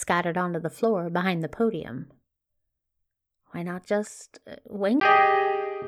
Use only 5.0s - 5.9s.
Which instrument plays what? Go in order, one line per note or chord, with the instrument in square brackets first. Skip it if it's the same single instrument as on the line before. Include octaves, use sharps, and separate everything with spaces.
[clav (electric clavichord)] G4 G#4 D#5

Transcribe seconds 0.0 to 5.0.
scattered onto the floor behind the podium. Why not just uh, wing